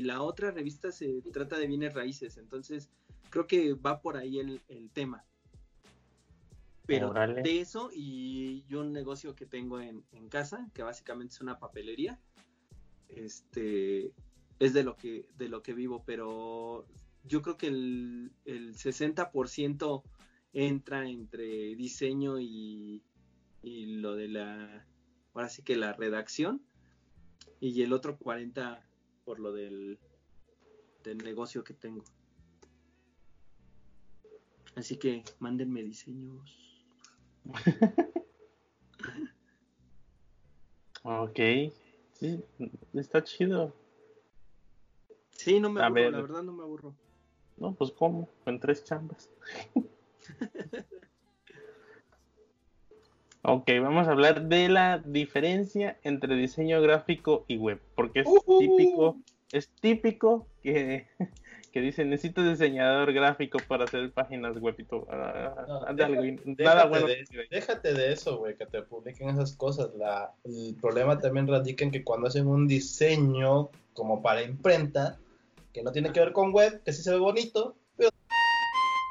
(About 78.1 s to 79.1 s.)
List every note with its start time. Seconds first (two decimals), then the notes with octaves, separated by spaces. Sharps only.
78.31 A#5
78.74 C6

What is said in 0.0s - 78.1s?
la otra revista se trata de bienes raíces. Entonces creo que va por ahí el, el tema. Pero de eso y yo un negocio que tengo en, en casa que básicamente es una papelería este es de lo que de lo que vivo pero yo creo que el, el 60% entra entre diseño y, y lo de la ahora sí que la redacción y el otro 40 por lo del, del negocio que tengo. Así que mándenme diseños. Ok. Sí, está chido. Sí, no me A aburro, ver. la verdad no me aburro. No, pues ¿cómo? En tres chambas. ok, vamos a hablar de la diferencia entre diseño gráfico y web. Porque es típico, es típico que, que dicen necesito diseñador gráfico para hacer páginas web y todo. No, haz de algo, deja- nada déjate bueno. de- déjate de eso, güey, que te publiquen esas cosas. La, el problema también radica en que cuando hacen un diseño como para imprenta, que no tiene que ver con web, que sí se ve bonito, pero